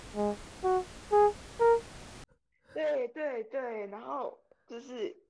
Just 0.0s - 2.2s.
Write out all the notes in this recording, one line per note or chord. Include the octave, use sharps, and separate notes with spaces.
G#3
F#4
G#4
A#4